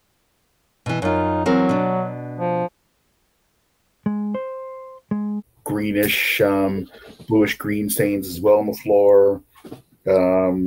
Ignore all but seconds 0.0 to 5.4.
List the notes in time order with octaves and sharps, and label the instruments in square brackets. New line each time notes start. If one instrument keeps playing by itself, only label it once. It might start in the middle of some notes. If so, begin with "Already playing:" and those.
[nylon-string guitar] B2 E3
[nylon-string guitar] F#2 F4 [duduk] D#4
[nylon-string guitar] E3 C4 A#4 [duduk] F#3
[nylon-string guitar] B2 D4
[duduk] F3
[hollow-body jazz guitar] G#3
C5
G#3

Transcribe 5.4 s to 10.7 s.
greenish um, bluish green stains as well on the floor, um,